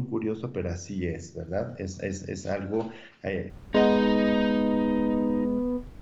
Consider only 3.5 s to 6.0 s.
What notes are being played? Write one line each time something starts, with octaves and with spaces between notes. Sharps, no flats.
G#3 B3 D#4 D#5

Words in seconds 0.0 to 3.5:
curioso, pero así es, ¿verdad? Es, algo eh,